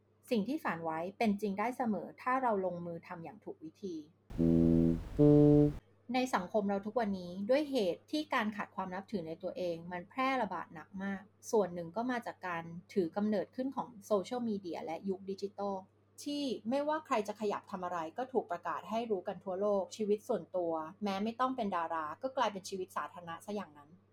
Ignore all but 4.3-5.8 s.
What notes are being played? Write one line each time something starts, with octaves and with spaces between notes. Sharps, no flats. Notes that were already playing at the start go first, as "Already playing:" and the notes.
E2
D3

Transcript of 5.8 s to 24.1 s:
ในสังคมเราทุกวันนี้ด้วยเหตุที่การขาดความนับถือในตัวเอง มันแพร่ระบาดหนักมาก ส่วนหนึ่งก็มาจากการถือกำเนิดขึ้นของโซเชียลมีเดียและยุคดิจิตอลที่ไม่ว่าใครจะขยับทำอะไรก็ถูกประกาศให้รู้กันทั่วโลกชีวิตส่วนตัวแม้ไม่ต้องเป็นดารา ก็กลายเป็นชีวิตสาธารณะซะอย่างนั้น